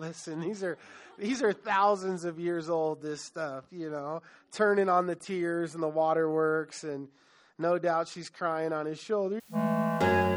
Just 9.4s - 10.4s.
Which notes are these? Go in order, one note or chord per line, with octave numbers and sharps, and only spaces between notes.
E3 G#3 A3
F#2 F#3 G#5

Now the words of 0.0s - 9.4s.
Listen, these are, these are thousands of years old, this stuff, you know, turning on the tears and the waterworks. And no doubt she's crying on his shoulder.